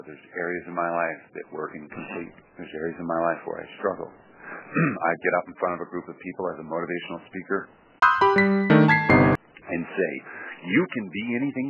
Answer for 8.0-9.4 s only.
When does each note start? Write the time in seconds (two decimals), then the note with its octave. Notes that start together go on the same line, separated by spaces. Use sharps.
8.02 B5 C6 D#6 E6 F#6 G6
8.21 G4 B5
8.36 G3 B6
8.70 D#3 A3 D4
8.88 A5 G#6 B6 C7
9.09 G1 C3 B3 D#4 C7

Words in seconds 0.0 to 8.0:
but there's areas in my life that were incomplete. There's areas in my life where I struggle. I get up in front of a group of people as a motivational speaker